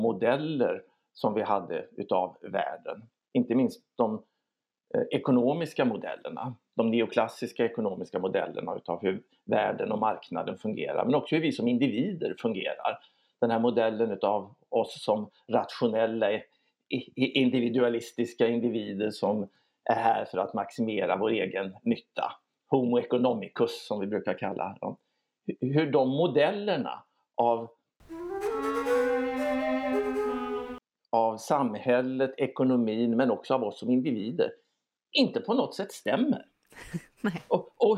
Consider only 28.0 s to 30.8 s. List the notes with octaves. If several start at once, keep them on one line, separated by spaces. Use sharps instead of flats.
E4
F4
G4
G#4
A#4
C#4 A4
A4
A#4
B4
C4
D5
D#5
D5
G#4
G#4
G#4
B3